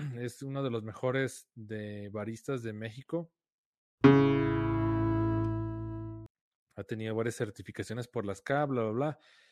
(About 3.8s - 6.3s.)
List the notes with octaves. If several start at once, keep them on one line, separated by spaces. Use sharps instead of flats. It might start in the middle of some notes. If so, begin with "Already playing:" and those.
A1 C#3 E4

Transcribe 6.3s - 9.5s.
Ha tenido varias certificaciones por las K, bla, bla, bla.